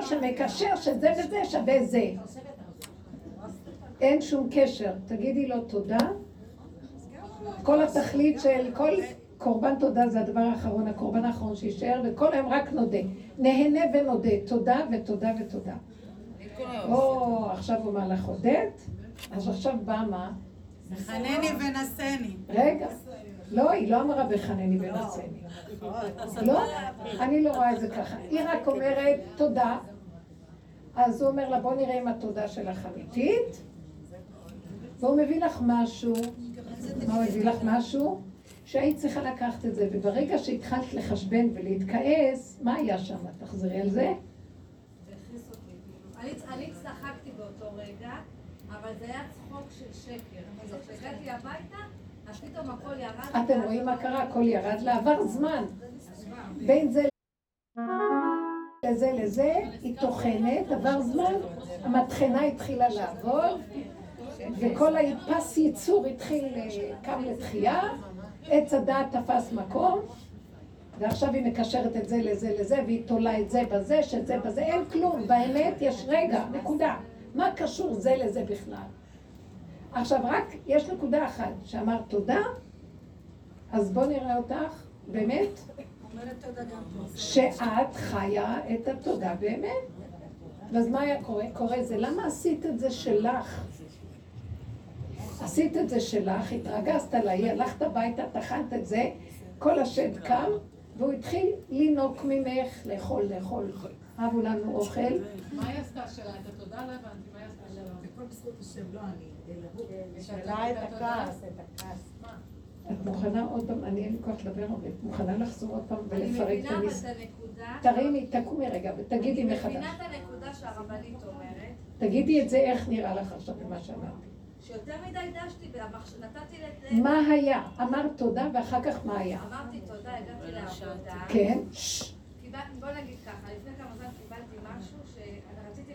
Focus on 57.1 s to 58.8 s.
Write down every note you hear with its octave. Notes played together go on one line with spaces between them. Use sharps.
A#3
F#4
G#4
C#4
E4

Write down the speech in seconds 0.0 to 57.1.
שמקשר, שזה וזה שווה זה. אין שום קשר. תגידי לו תודה. כל התכלית של כל קורבן תודה זה הדבר האחרון, הקורבן האחרון שיישאר, וכל היום רק נודה. נהנה ונודה. תודה ותודה ותודה. או, עכשיו הוא אמר לך הודית, אז עכשיו בא מה? חנני ונשני. רגע. לא, היא לא אמרה בחנני ונשני. לא, אני לא רואה את זה ככה. היא רק אומרת תודה. אז הוא אומר לה, בוא נראה אם התודה שלך אמיתית. והוא מביא לך משהו. מה הוא מביא לך משהו? שהיית צריכה לקחת את זה, וברגע שהתחלת לחשבן ולהתכעס, מה היה שם? תחזרי על זה. כאילו. אני- צחקתי באותו רגע, אבל זה היה צחוק של שקר. אז כשהגעתי הביתה, אז פתאום הכל ירד. אתם רואים מה קרה? הכל ירד לה, עבר זמן. בין זה